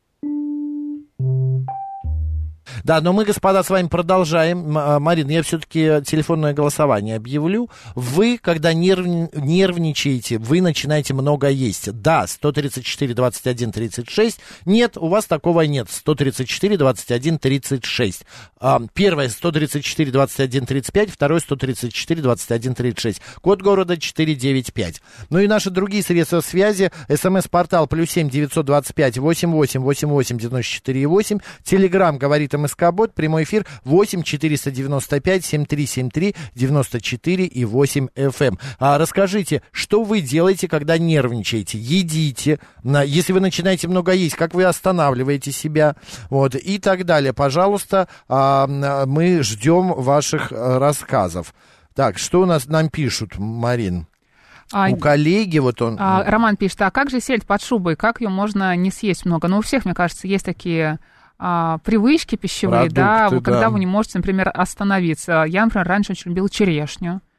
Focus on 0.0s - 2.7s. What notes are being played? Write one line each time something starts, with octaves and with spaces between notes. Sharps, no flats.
D4
C3
G5
D#2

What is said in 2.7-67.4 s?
Да, но мы, господа, с вами продолжаем. М- Марин, я все-таки телефонное голосование объявлю. Вы, когда нерв... нервничаете, вы начинаете много есть. Да, 134, 21, 36. Нет, у вас такого нет. 134, 21, 36. А, первое 134, 21, 35. Второе 134, 21, 36. Код города 495. Ну и наши другие средства связи. СМС-портал плюс 7 925 88 88 94 8. Телеграмм говорит МСК-бот. Прямой эфир 8 495 7373 94 и 8 FM. А расскажите, что вы делаете, когда нервничаете? Едите. Если вы начинаете много есть, как вы останавливаете себя? Вот, и так далее. Пожалуйста, а, мы ждем ваших э, рассказов. Так, что у нас нам пишут, Марин? А, У коллеги вот он... а, Роман пишет, а как же сельдь под шубой? Как ее можно не съесть много? Ну, у всех, мне кажется, есть такие а, привычки пищевые, да, Продукты, вы- когда да. вы не можете, например, остановиться. Я, например, раньше очень любила черешню.